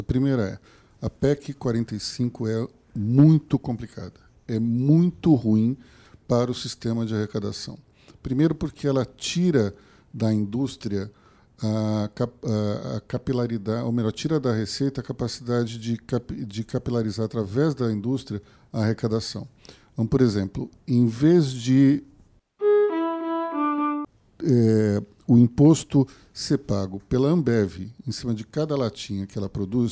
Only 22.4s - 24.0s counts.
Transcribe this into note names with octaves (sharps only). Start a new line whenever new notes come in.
G#4
E4
E4
D4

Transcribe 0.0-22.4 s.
A primeira é a PEC 45 é muito complicada, é muito ruim para o sistema de arrecadação. Primeiro, porque ela tira da indústria a, a, a capilaridade, ou melhor, tira da receita a capacidade de, cap, de capilarizar através da indústria a arrecadação. Então, por exemplo, em vez de